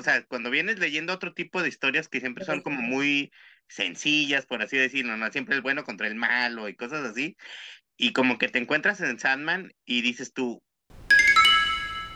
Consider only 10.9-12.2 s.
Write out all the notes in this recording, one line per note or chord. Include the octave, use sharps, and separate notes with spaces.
G#6
C7
C#7
E6
F#7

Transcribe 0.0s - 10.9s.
o sea, cuando vienes leyendo otro tipo de historias que siempre son como muy sencillas, por así decirlo, ¿no? Siempre el bueno contra el malo y cosas así, y como que te encuentras en Sandman y dices tú,